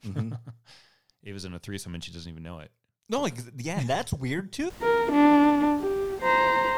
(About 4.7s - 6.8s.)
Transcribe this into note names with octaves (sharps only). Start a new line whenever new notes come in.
A#4
D4
G4
C5 A#5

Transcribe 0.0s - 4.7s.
Mm-hmm. Ava's in a threesome and she doesn't even know it. No, like yeah, and that's weird too.